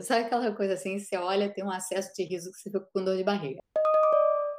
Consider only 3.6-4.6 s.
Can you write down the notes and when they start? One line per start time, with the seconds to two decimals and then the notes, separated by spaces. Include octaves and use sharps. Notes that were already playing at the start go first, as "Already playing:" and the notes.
3.76 D#5
3.85 D#6
3.94 D#5
4.03 D6
4.13 D5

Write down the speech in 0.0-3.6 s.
Sabe aquela coisa assim, você olha, tem um acesso de riso que você fica com dor de barriga.